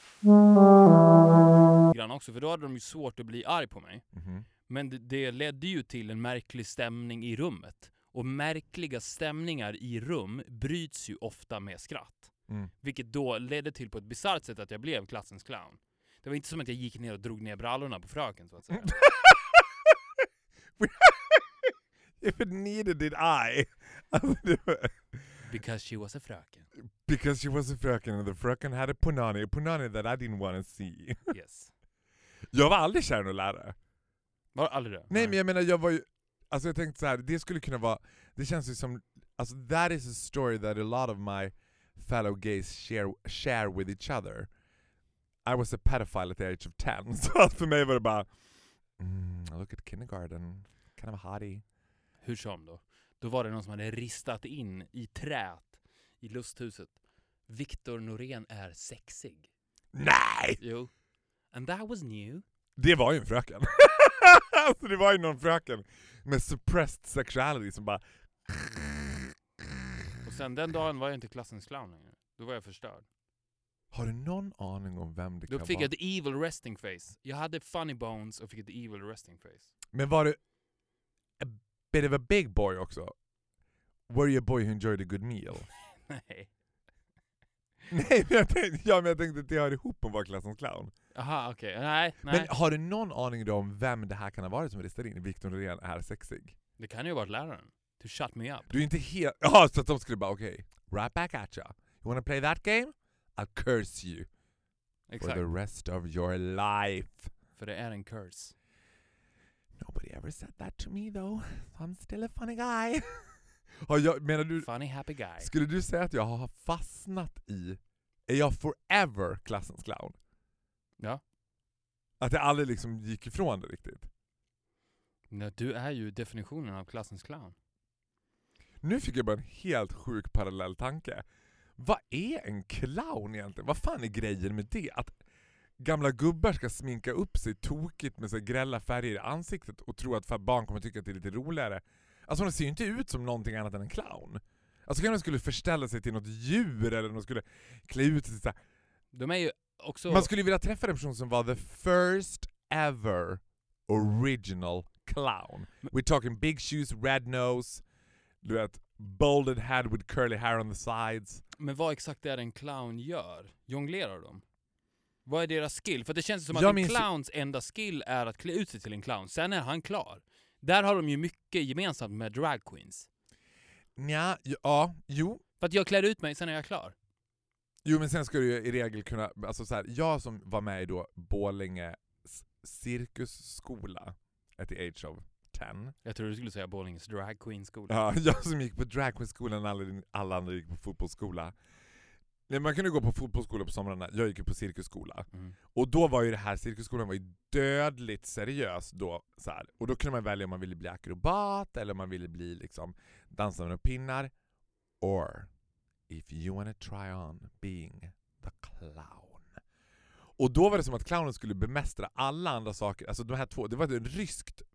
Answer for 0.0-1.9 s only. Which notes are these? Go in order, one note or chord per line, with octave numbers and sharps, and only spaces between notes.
G#3
G3
E3